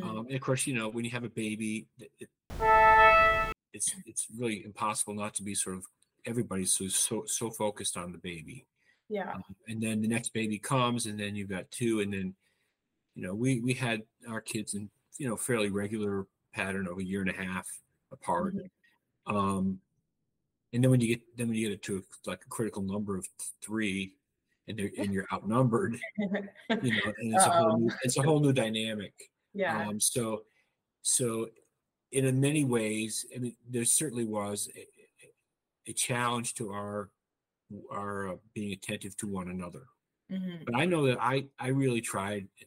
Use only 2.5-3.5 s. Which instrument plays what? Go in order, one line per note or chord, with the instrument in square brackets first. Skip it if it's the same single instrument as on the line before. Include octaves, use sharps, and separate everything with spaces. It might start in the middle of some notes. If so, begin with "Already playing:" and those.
[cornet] A4 [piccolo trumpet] E5
[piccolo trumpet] E5